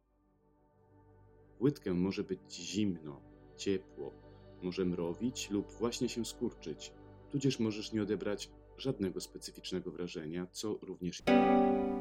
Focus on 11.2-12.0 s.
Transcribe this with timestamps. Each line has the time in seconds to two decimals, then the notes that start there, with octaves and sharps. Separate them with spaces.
11.27 G3 B3 C#4 F#5